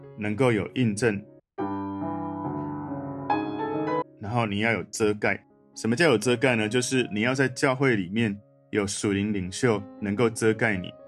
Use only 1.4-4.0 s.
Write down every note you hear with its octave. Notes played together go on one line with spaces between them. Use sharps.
G2 G4 G5
E3
D2
C#3
G#2 G#4 G#5
A4 A5
D#3
B4 B5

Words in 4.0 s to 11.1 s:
然后你要有遮盖。什么叫有遮盖呢？就是你要在教会里面有属灵领袖能够遮盖你。